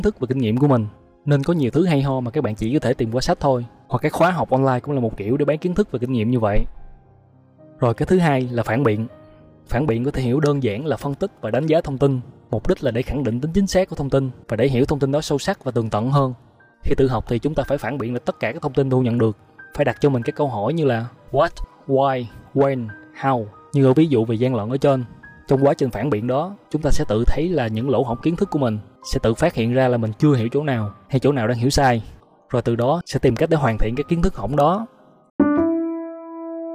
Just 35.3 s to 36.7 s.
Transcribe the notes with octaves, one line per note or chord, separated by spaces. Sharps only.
D4
E4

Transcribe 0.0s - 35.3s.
thức và kinh nghiệm của mình. Nên có nhiều thứ hay ho mà các bạn chỉ có thể tìm qua sách thôi. Hoặc các khóa học online cũng là một kiểu để bán kiến thức và kinh nghiệm như vậy. Rồi cái thứ hai là phản biện. Phản biện có thể hiểu đơn giản là phân tích và đánh giá thông tin. mục đích là để khẳng định tính chính xác của thông tin và để hiểu thông tin đó sâu sắc và tường tận hơn. Khi tự học thì chúng ta phải phản biện lại tất cả các thông tin thu nhận được, phải đặt cho mình các câu hỏi như là what, why, when, how như ở ví dụ về gian lận ở trên. Trong quá trình phản biện đó, chúng ta sẽ tự thấy là những lỗ hổng kiến thức của mình sẽ tự phát hiện ra là mình chưa hiểu chỗ nào hay chỗ nào đang hiểu sai. Rồi từ đó sẽ tìm cách để hoàn thiện cái kiến thức hỏng đó.